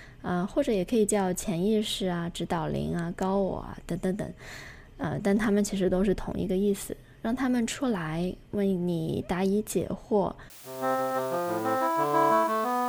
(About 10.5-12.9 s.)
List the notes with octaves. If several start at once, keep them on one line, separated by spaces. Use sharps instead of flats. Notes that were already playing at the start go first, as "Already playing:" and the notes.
C3
C4
C3
C3
F3
A2
C4
E4
D3
E4
A3
A3
B3